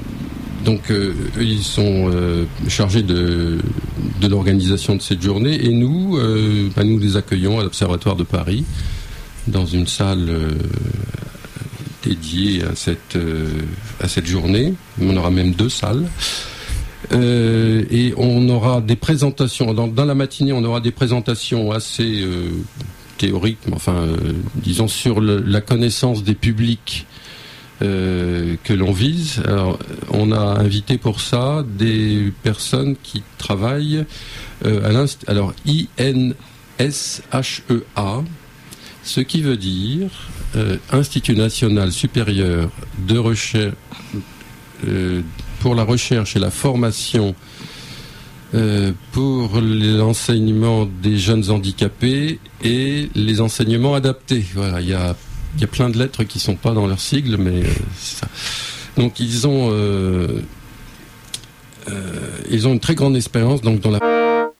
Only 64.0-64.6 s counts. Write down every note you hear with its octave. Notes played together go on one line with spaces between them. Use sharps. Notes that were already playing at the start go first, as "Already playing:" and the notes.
Already playing: A#3 D#4 A#4